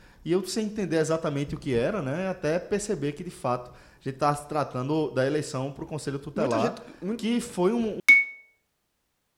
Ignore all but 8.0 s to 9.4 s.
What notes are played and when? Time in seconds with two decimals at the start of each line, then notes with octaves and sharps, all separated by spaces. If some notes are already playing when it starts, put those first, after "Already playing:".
8.09 C#7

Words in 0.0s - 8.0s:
e eu sem entender exatamente o que era, né, até perceber que de fato a gente está se tratando da eleição para o Conselho Tutelar, gente- que foi um,